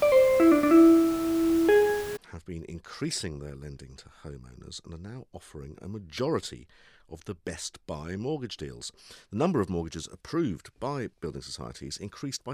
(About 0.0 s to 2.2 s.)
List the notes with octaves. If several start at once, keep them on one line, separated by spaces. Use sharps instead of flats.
D5
C5
E4
D4
D4
E4
G#4